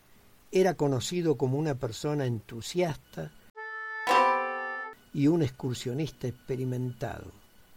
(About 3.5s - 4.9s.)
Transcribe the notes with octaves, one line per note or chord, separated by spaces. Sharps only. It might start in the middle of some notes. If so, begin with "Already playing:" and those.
A4
B3 C4 G4